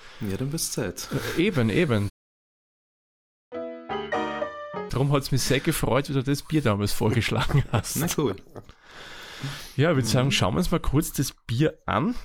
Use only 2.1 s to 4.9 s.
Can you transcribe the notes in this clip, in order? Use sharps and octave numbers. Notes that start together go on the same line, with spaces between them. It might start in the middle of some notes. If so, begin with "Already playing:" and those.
B3 E4
D2 G4 G#4 F#7
D2 D#4 F#4 A#4 D5 A#6
D5
F#3 G#4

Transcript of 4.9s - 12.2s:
Darum hat es mich sehr gefreut, wie du das Bier damals vorgeschlagen hast. Na cool. Ja, ich würde sagen, schauen wir uns mal kurz das Bier an.